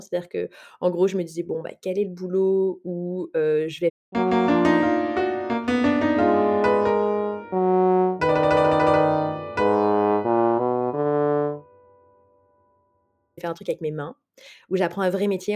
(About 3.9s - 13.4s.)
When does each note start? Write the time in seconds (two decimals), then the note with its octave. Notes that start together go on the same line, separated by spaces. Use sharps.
4.15 F#3 A#3
4.31 A#3
4.48 F3 D4
4.65 D#4
4.83 F4
5.17 F#4
5.50 A#3
5.68 B3
5.84 D4
6.01 D#4
6.17 G#3 F4
6.64 B4
6.85 A#4
7.53 F#3
8.21 D#3 B4
8.29 D5
8.35 B4
8.43 D5
8.51 B4
8.57 D5
8.65 B4
8.71 D5
8.80 B4
8.87 D5
8.94 B4
9.57 G#2 B4
10.25 A#2
10.58 B2
10.94 D3